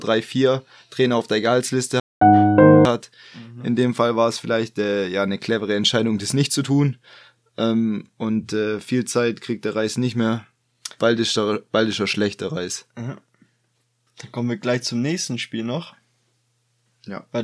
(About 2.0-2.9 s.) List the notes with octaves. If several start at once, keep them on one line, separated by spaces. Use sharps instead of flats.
G#2 F#5
D#3 A#3 C5